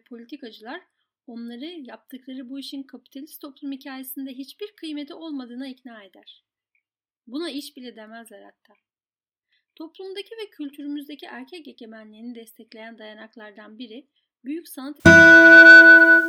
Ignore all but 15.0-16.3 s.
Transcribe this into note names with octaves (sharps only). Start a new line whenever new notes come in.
E4 F#6